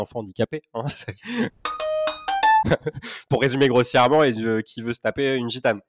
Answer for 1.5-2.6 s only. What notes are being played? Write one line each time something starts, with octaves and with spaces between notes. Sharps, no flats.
D#6
D#5
D#6
G5
A5